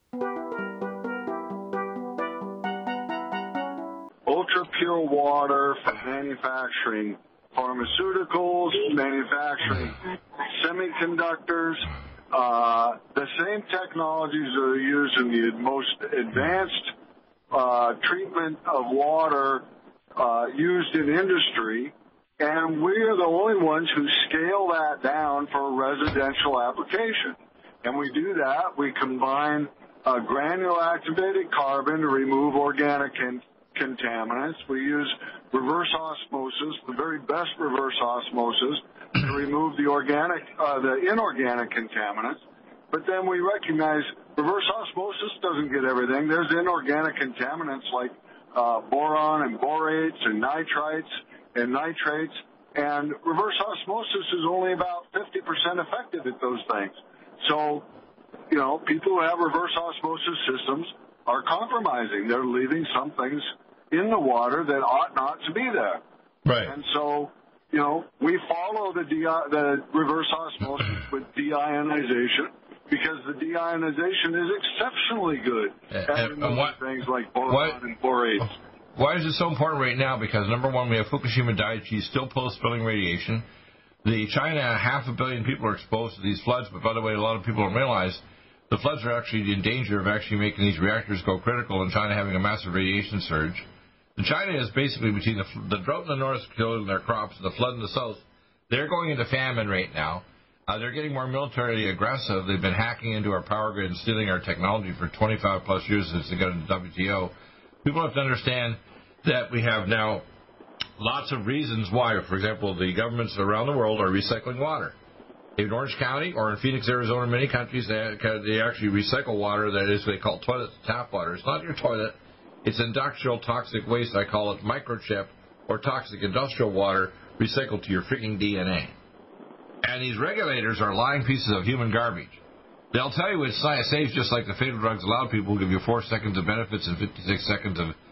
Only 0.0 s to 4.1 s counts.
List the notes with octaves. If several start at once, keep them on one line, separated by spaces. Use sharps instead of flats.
B3
G4 B4
E4
A#4
G3
G3 G4 B4
B3 A#4
E4 G4
G3
G3 G4 B4
B3
E4 B4 D5
G3
G3 F#5 A#5
B3 F#5 A#5
E4 F#5 A#5
G3 F#5 A#5
C#4 F#5 A#5
E4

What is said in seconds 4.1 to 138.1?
ultra pure water for manufacturing pharmaceuticals, manufacturing semiconductors. Uh, the same technologies that are used in the most advanced uh, treatment of water uh, used in industry, and we are the only ones who scale that down for a residential application. And we do that. We combine uh, granule activated carbon to remove organic con- contaminants. We use reverse osmosis, the very best reverse osmosis, to remove the organic, uh, the inorganic contaminants. But then we recognize reverse osmosis doesn't get everything. There's inorganic contaminants like uh, boron and borates and nitrites and nitrates. And reverse osmosis is only about 50% effective at those things. So, you know, people who have reverse osmosis systems are compromising. They're leaving some things in the water that ought not to be there. Right. And so, you know, we follow the the reverse osmosis with deionization because the deionization is exceptionally good eh, at eh, And- and removing what- things like boron and borates. Why is it so important right now? Because number one, we have Fukushima Daiichi still post-spilling radiation. The China, half a billion people are exposed to these floods. But by the way, a lot of people don't realize the floods are actually in danger of actually making these reactors go critical and China having a massive radiation surge. China is basically between the, the drought in the north killing their crops and the flood in the south. They're going into famine right now. Uh, they're getting more militarily aggressive. They've been hacking into our power grid and stealing our technology for 25 plus years since they got into WTO. People have to understand that we have now lots of reasons why. For example, the governments around the world are recycling water. In Orange County or in Phoenix, Arizona, many countries they, they actually recycle water that is they call toilet tap water. It's not your toilet. It's industrial toxic waste. I call it microchip or toxic industrial water recycled to your freaking DNA. And these regulators are lying pieces of human garbage. They'll tell you it's safe just like the fatal drugs allow people give you four seconds of benefits and 56 seconds of